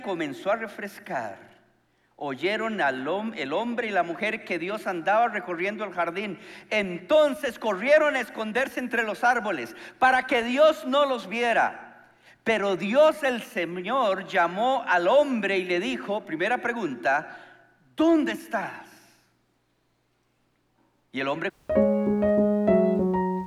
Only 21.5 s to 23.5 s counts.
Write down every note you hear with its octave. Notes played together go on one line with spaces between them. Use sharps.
D#5
G#3 C#5
G#3
D#5
G#3
F#3 E5
F#3
A#5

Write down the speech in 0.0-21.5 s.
comenzó a refrescar, oyeron al el hombre y la mujer que Dios andaba recorriendo el jardín. Entonces corrieron a esconderse entre los árboles para que Dios no los viera. Pero Dios el Señor llamó al hombre y le dijo, primera pregunta, ¿dónde estás? Y el hombre